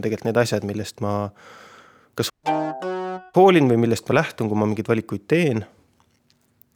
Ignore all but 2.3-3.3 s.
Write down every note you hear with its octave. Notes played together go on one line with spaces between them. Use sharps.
C3 D#3 G5 A5
F#3 F#4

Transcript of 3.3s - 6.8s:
hoolin või millest ma lähtun, kui ma mingeid valikuid teen?